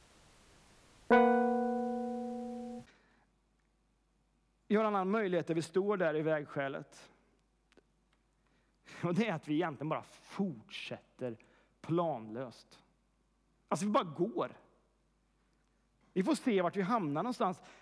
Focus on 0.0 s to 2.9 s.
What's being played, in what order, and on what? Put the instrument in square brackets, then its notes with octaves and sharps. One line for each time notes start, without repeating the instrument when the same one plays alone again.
[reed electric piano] A#3 B4 F#5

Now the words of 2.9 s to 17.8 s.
Vi har en annan möjlighet där vi står där i vägskälet. Och det är att vi egentligen bara fortsätter planlöst. Alltså vi bara går. Vi får se vart vi hamnar någonstans.